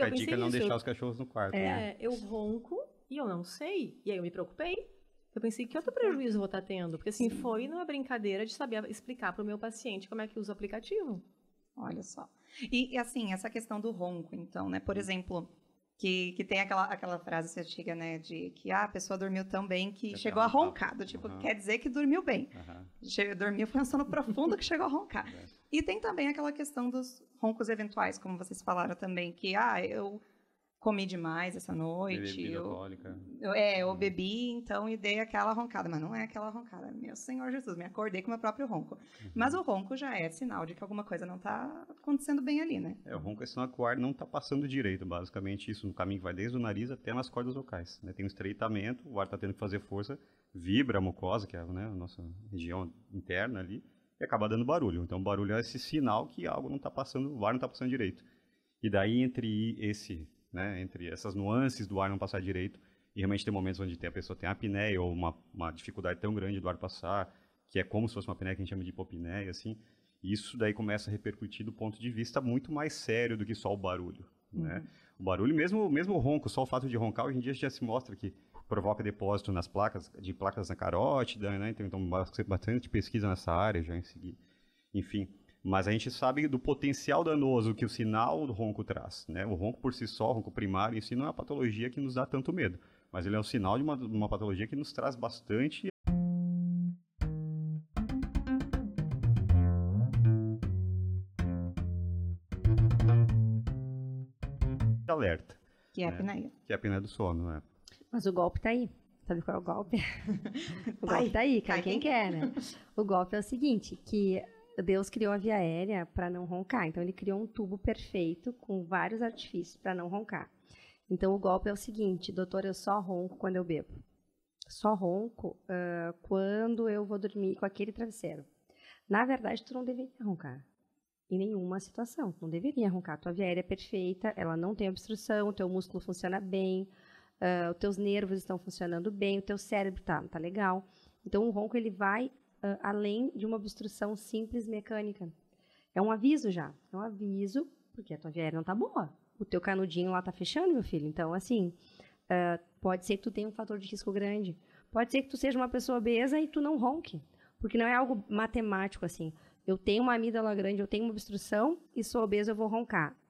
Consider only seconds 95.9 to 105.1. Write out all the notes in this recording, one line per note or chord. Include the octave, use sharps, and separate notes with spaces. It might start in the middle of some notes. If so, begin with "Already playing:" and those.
F3
D#3
A3
C4
C4
C#4
C4
C#4
C4
F3
D#3
C3
A#2
F#2
F2
C3
A#2
A2
F#2
F2
F2
F#2
A2
A2
A#2
A2
A#2
A2
C3
C#3
C3
A2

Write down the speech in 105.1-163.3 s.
alerta, Que é a É. apneia. que é a apneia do sono, né? Mas o golpe tá aí. Sabe qual é o golpe? o golpe tá aí, quem quem quer, né? O golpe é o seguinte, que Deus criou a via aérea para não roncar. Então ele criou um tubo perfeito com vários artifícios para não roncar. Então o golpe é o seguinte, doutor, eu só ronco quando eu bebo. Só ronco uh, quando eu vou dormir com aquele travesseiro. Na verdade, tu não deveria roncar. Em nenhuma situação. Tu não deveria roncar. Tua via aérea é perfeita, ela não tem obstrução, o teu músculo funciona bem, uh, os teus nervos estão funcionando bem, o teu cérebro tá, tá legal. Então, o ronco ele vai uh, além de uma obstrução simples mecânica. É um aviso já. É um aviso, porque a tua via aérea não tá boa. O teu canudinho lá tá fechando, meu filho. Então, assim, Uh, pode ser que tu tenha um fator de risco grande. Pode ser que tu seja uma pessoa obesa e tu não ronque. Porque não é algo matemático assim. Eu tenho uma amígdala grande, eu tenho uma obstrução e sou obesa, eu vou roncar.